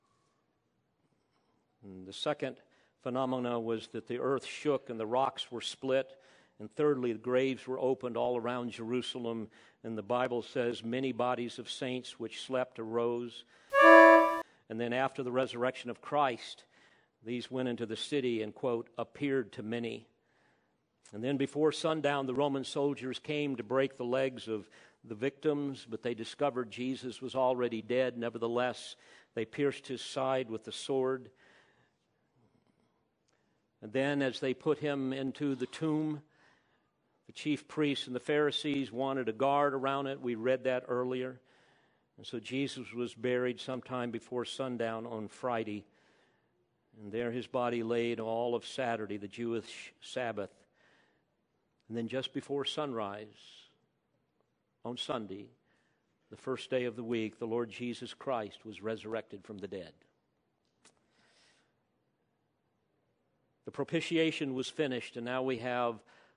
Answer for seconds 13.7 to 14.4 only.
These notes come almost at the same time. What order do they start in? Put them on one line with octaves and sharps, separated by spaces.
C#5 D5 E4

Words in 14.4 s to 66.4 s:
And then after the resurrection of Christ, these went into the city and, quote, appeared to many. And then before sundown, the Roman soldiers came to break the legs of the victims, but they discovered Jesus was already dead. Nevertheless, they pierced his side with the sword. And then, as they put him into the tomb, the chief priests and the Pharisees wanted a guard around it. We read that earlier. And so Jesus was buried sometime before sundown on Friday. And there his body laid all of Saturday, the Jewish Sabbath. And then just before sunrise on Sunday, the first day of the week, the Lord Jesus Christ was resurrected from the dead. The propitiation was finished, and now we have